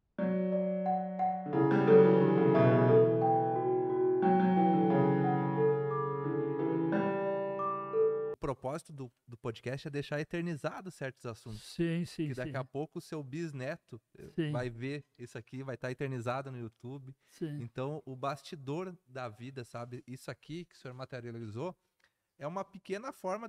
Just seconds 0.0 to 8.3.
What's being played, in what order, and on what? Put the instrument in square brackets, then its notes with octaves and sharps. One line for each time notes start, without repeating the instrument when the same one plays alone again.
[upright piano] F#3 [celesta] D5
[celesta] D5
F#5
F#5
[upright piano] D3
[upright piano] C#3 [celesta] E4
[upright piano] G3
[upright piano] F#3 [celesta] A4
[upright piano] E3
[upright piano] D3 [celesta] G4
[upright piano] C#3
[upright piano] B2 [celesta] E5
[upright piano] C#3
[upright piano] E3 [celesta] A4
[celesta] G5
F#4
F#4
[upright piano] F#3 [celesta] G5
[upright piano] F#3
[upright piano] E3 [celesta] G5
[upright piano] D3
[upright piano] C#3 [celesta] C#5
[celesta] F#5
A4
D6
[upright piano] D3 [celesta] E4
[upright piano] E3 [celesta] G4
[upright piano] G3 [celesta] D5
[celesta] D5
D6
A4